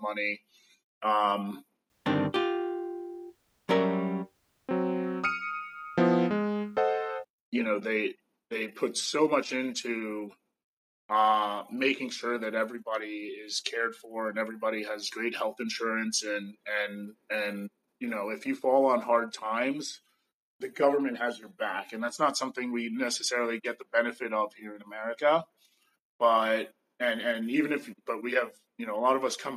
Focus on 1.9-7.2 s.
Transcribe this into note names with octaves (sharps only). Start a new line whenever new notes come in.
G2 D3 D#3 C4 D4
F4 G4
F#3 G3 C#4 A#4 E5
F#3 C4
D#6 F6 C#7 D#7
F3 B3 E4
G#3
A4 C5 D#5 F#5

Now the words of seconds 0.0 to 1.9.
money. Um,